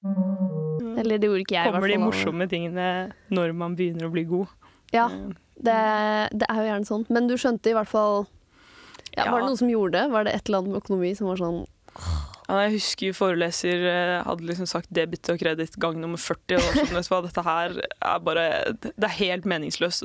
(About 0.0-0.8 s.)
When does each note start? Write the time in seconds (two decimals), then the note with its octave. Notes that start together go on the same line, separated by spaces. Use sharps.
0.04 G3
0.15 F#3
0.26 G3
0.37 F#3
0.48 D#3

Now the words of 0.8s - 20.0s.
Mm. Eller det gjorde ikke jeg. Kommer de morsomme tingene når man begynner å bli god. Ja. Det, det, er jo gjerne sånn. Men du skjønte i hvert fall ja, Var det noen som gjorde det? Var det et eller annet med økonomi som var sånn ja, jeg husker foreleser eh, hadde liksom sagt debit og kreditt gang nummer 40. Og sånn, hva, dette her er bare Det er helt meningsløst.